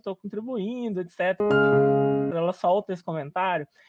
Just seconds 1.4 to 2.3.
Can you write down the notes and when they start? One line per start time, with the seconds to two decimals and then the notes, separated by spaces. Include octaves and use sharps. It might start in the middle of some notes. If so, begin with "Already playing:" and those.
Already playing: G#3
1.50 C#3 F6
1.72 C#3